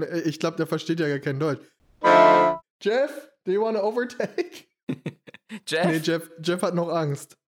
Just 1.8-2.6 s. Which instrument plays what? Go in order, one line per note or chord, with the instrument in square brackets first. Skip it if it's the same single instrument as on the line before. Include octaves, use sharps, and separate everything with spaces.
[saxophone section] D3 F3 [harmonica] A3 D#4 C5 [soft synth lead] E5 [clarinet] B5